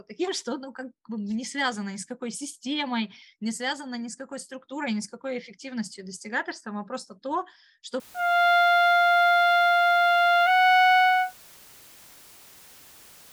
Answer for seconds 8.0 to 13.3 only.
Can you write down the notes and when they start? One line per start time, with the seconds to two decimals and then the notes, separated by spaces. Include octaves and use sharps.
8.17 F5
10.47 F#5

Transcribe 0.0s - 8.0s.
таким, что ну, как бы не связано ни с какой системой, не связано ни с какой структурой, ни с какой эффективностью достигаторством, а просто то, что